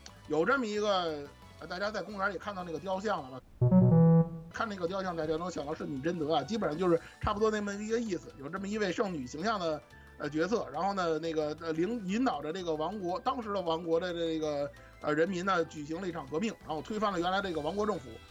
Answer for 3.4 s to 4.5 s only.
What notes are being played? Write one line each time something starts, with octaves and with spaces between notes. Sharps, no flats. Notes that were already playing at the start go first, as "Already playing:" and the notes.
B2
F#3
B2
E3